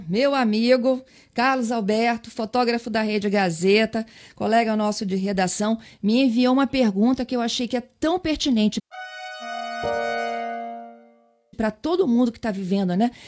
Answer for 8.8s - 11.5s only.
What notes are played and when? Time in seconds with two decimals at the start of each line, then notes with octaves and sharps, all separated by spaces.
8.93 D#5 F#5
9.41 A#3
9.83 A#4 D5